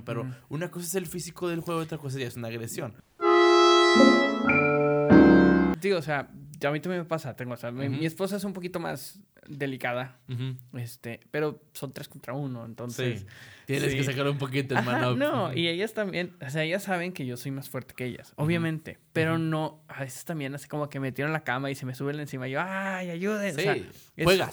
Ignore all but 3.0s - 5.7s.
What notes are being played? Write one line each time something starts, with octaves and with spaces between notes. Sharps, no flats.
F4 G#4 E5
A3 B3 C#4
D3 E6 F6 D7
C#2 F#3 D#4 C5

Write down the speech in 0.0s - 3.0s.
Pero una cosa es el físico del juego, otra cosa ya es una agresión.